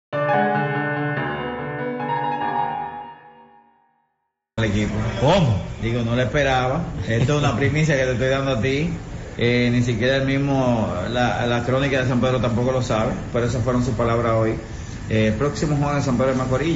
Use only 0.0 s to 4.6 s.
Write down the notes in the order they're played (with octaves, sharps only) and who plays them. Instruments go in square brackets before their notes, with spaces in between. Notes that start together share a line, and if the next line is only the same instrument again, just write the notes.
[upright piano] D3 D5
G#5
G#3 F#5
D3
D3
D3
D2
B3
D3
B3
D3 G#5
A#5
G#5
B3 A#5
G#5
D#2 A#5
G#5
A#5